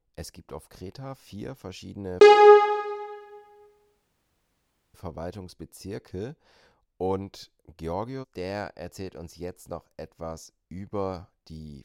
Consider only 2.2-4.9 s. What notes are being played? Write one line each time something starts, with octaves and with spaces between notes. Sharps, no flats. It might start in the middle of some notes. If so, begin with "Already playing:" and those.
G#4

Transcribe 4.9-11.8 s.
Verwaltungsbezirke und Georgio, der erzählt uns jetzt noch etwas über die